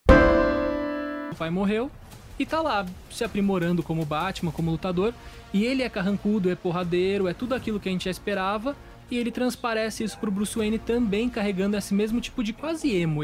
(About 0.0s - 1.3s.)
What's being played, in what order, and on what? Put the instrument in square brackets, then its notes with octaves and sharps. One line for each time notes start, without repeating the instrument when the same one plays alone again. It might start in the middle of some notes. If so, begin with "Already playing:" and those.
[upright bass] B3 [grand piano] D4 E4 [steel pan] C5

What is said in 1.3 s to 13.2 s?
o pai morreu. E tá lá se aprimorando como Batman, como lutador. E ele é carrancudo, é porradeiro, é tudo aquilo que a gente já esperava. E ele transparece isso pro Bruce Wayne também carregando esse mesmo tipo de quase emo.